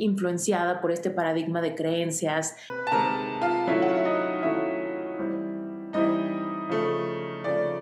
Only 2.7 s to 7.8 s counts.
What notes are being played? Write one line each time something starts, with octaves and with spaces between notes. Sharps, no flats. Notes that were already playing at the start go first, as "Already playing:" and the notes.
Already playing: C3 B4 B5
A5
C3 D#3 G#3 A#4 A#5
F4 F5
D#3 F#3 A3 C#4 E4 F4 E5
F#5
F5
E5
D#4 D#5
D#3 F#3 A3 C#4 E4 F4 E5
E3 G3 C4 E4
E3 G3 C4 D#4 E4 D#5
C#3 F3 A3
C#3 F3 A3 D5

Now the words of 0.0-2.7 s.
influenciada por este paradigma de creencias